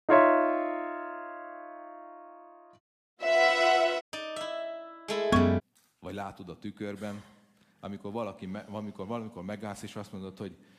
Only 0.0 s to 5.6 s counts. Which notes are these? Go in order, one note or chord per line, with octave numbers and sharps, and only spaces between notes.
D#4 F4 C#5 E5
F4 B4 E5 F#5
D#4 D5
E4 E5
G#3 A3 E4
F#2 C#3 G3 G#3 B3 C#6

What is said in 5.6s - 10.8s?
vagy látod a tükörben, amikor, valaki, amikor valamikor megállsz, és azt mondod, hogy